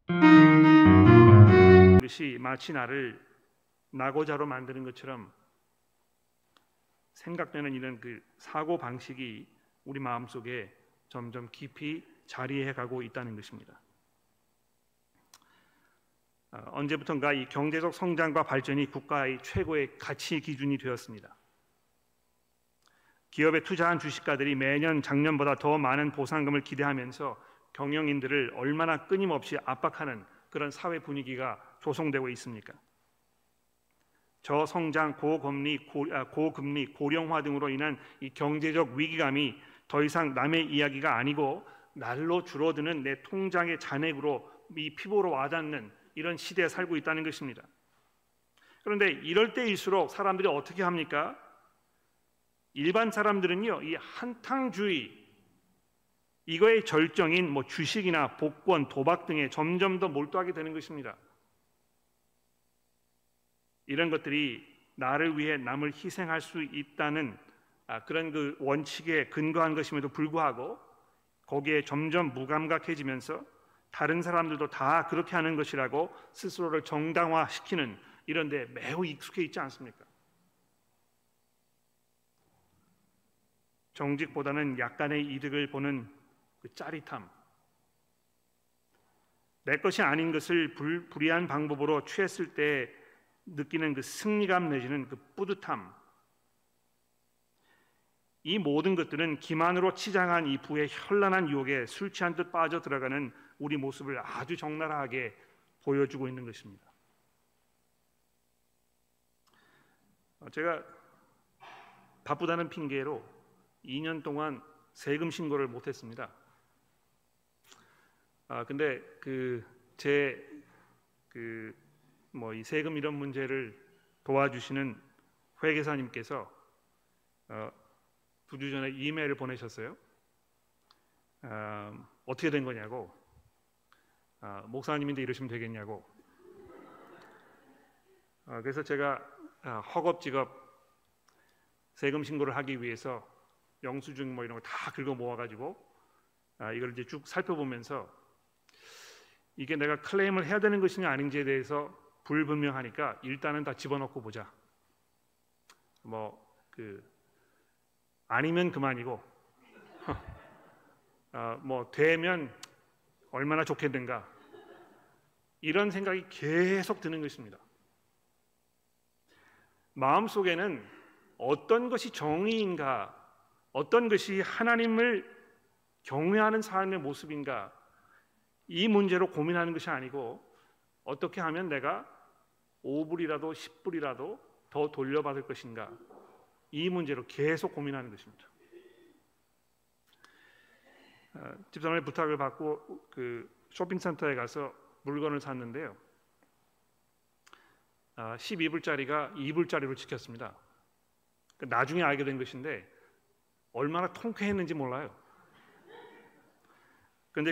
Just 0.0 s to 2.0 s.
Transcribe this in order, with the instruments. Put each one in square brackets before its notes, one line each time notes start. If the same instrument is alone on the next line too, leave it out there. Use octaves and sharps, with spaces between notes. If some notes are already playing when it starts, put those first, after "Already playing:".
[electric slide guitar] F3
[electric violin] D#4
[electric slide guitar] D#3
[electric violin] D#4
[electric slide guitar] F#2
[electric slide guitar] A#2 [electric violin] F4
[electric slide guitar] G#2
[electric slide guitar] F#2 [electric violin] F#4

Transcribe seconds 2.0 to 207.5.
것이 마치 나를 낙오자로 만드는 것처럼 생각되는 이런 그 사고 방식이 우리 마음 속에 점점 깊이 자리해 가고 있다는 것입니다. 어, 언제부턴가 이 경제적 성장과 발전이 국가의 최고의 가치 기준이 되었습니다. 기업에 투자한 주식가들이 매년 작년보다 더 많은 보상금을 기대하면서 경영인들을 얼마나 끊임없이 압박하는 그런 사회 분위기가 조성되고 있습니까? 저성장, 고금리, 고, 아, 고금리, 고령화 등으로 인한 이 경제적 위기감이 더 이상 남의 이야기가 아니고 날로 줄어드는 내 통장의 잔액으로 이 피부로 와닿는 이런 시대에 살고 있다는 것입니다. 그런데 이럴 때일수록 사람들이 어떻게 합니까? 일반 사람들은요, 이 한탕주의, 이거의 절정인 뭐 주식이나 복권, 도박 등에 점점 더 몰두하게 되는 것입니다. 이런 것들이 나를 위해 남을 희생할 수 있다는 아, 그런 그 원칙에 근거한 것임에도 불구하고 거기에 점점 무감각해지면서 다른 사람들도 다 그렇게 하는 것이라고 스스로를 정당화시키는 이런 데 매우 익숙해 있지 않습니까? 정직보다는 약간의 이득을 보는 그 짜릿함, 내 것이 아닌 것을 불, 불이한 방법으로 취했을 때 느끼는 그 승리감 내지는 그 뿌듯함 이 모든 것들은 기만으로 치장한 이 부의 현란한 유혹에 술 취한 듯 빠져 들어가는 우리 모습을 아주 적나라하게 보여주고 있는 것입니다. 어, 제가 바쁘다는 핑계로 2년 동안 세금 신고를 못했습니다. 아 근데 그 제그 뭐이 세금 이런 문제를 도와주시는 회계사님께서 어, 두주 전에 이메일을 보내셨어요. 어, 어떻게 된 거냐고 어, 목사님인데 이러시면 되겠냐고 어, 그래서 제가 어, 허겁지겁 세금 신고를 하기 위해서 영수증 뭐 이런 거다 긁어 모아가지고 아, 이걸 이제 쭉 살펴보면서 이게 내가 클레임을 해야 되는 것이냐 아닌지에 대해서 불분명하니까 일단은 다 집어넣고 보자. 뭐그 아니면 그만이고 어, 뭐 되면 얼마나 좋겠는가 이런 생각이 계속 드는 것입니다. 마음 속에는 어떤 것이 정의인가, 어떤 것이 하나님을 경외하는 삶의 모습인가 이 문제로 고민하는 것이 아니고 어떻게 하면 내가 5불이라도 10불이라도 더 돌려받을 것인가 이 문제로 계속 고민하는 것입니다. 어, 집사람의 부탁을 받고 그 쇼핑센터에 가서 물건을 샀는데요. 12불짜리가 아, 2불짜리로 지켰습니다. 그 나중에 알게 된 것인데 얼마나 통쾌했는지 몰라요. 근데